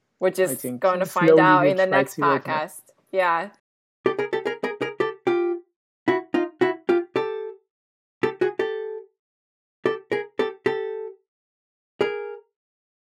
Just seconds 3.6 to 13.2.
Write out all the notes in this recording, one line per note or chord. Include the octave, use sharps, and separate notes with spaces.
G4 A4
G#4 A#4
G4 A4
G#4 A#4
G#4 A#4
G#4 A#4
G4 A4
F4 G4
E4 F#4
D#4 F4
E4 F#4
F4 G4
G4 A4
G4 A4
F#4 G#4
G4 A4
G4 A4
G#4 A#4
G4 A4
G4 A4
G#4 A#4